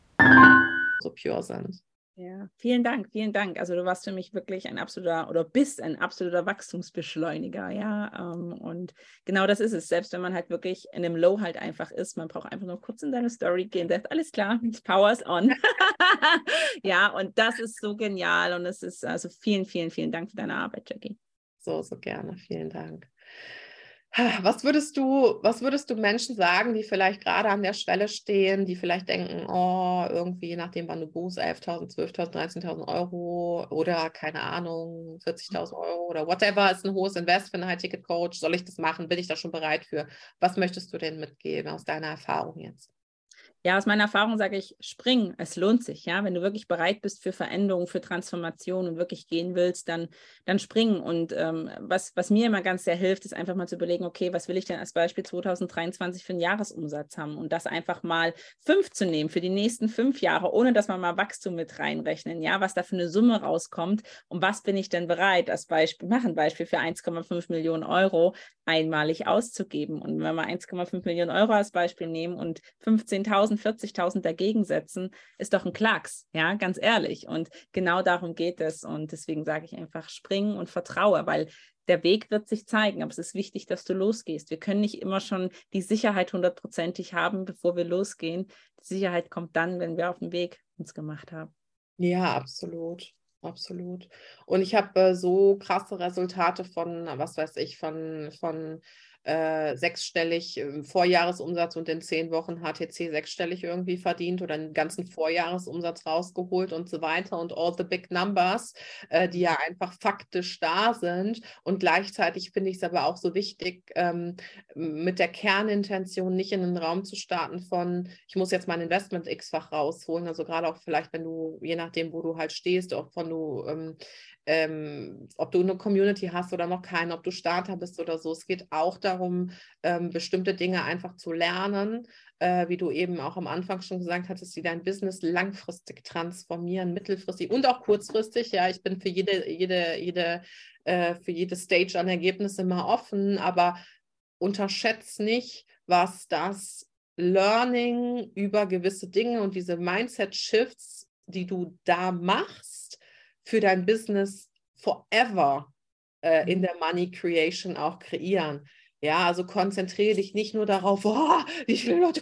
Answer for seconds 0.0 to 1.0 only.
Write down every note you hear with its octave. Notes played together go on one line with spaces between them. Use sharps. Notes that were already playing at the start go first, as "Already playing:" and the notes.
A6
G#6
G6
C6
F#6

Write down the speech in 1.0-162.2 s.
so pure sind. Ja, vielen Dank, vielen Dank. Also du warst für mich wirklich ein absoluter oder bist ein absoluter Wachstumsbeschleuniger, ja. Ähm, und genau das ist es. Selbst wenn man halt wirklich in einem Low halt einfach ist, man braucht einfach nur kurz in deine Story gehen, sagt, alles klar, Powers on. ja, und das ist so genial und es ist also vielen, vielen, vielen Dank für deine Arbeit, Jackie. So, so gerne. Vielen Dank. Was würdest du, was würdest du Menschen sagen, die vielleicht gerade an der Schwelle stehen, die vielleicht denken, oh, irgendwie, nachdem, wann du buchst, 11.000, 12.000, 13.000 Euro oder keine Ahnung, 40.000 Euro oder whatever ist ein hohes Invest für einen High-Ticket-Coach. Soll ich das machen? Bin ich da schon bereit für? Was möchtest du denn mitgeben aus deiner Erfahrung jetzt? Ja, aus meiner Erfahrung sage ich, spring, es lohnt sich, ja. Wenn du wirklich bereit bist für Veränderung, für Transformation und wirklich gehen willst, dann, dann spring. Und ähm, was, was mir immer ganz sehr hilft, ist einfach mal zu überlegen, okay, was will ich denn als Beispiel 2023 für einen Jahresumsatz haben? Und das einfach mal fünf zu nehmen für die nächsten fünf Jahre, ohne dass man mal Wachstum mit reinrechnen, ja, was da für eine Summe rauskommt und was bin ich denn bereit, als Beispiel, machen Beispiel für 1,5 Millionen Euro einmalig auszugeben. Und wenn wir 1,5 Millionen Euro als Beispiel nehmen und 15.000 40.000 dagegen setzen, ist doch ein Klacks, ja, ganz ehrlich. Und genau darum geht es. Und deswegen sage ich einfach, springen und vertraue, weil der Weg wird sich zeigen, aber es ist wichtig, dass du losgehst. Wir können nicht immer schon die Sicherheit hundertprozentig haben, bevor wir losgehen. Die Sicherheit kommt dann, wenn wir auf dem Weg uns gemacht haben. Ja, absolut. Absolut. Und ich habe äh, so krasse Resultate von, was weiß ich, von, von äh, sechsstellig Vorjahresumsatz und in zehn Wochen HTC sechsstellig irgendwie verdient oder einen ganzen Vorjahresumsatz rausgeholt und so weiter und all the big numbers, äh, die ja einfach faktisch da sind. Und gleichzeitig finde ich es aber auch so wichtig, ähm, mit der Kernintention nicht in den Raum zu starten von, ich muss jetzt mein Investment x-fach rausholen. Also gerade auch vielleicht, wenn du, je nachdem, wo du halt stehst, auch von du ähm, ähm, ob du eine Community hast oder noch keine, ob du Starter bist oder so. Es geht auch darum, ähm, bestimmte Dinge einfach zu lernen, äh, wie du eben auch am Anfang schon gesagt hattest, die dein Business langfristig transformieren, mittelfristig und auch kurzfristig. Ja, ich bin für jede, jede, jede, äh, für jede Stage an Ergebnisse immer offen, aber unterschätzt nicht, was das Learning über gewisse Dinge und diese Mindset-Shifts, die du da machst, für dein Business forever äh, in der Money Creation auch kreieren. Ja, also konzentriere dich nicht nur darauf, oh, wie viele Leute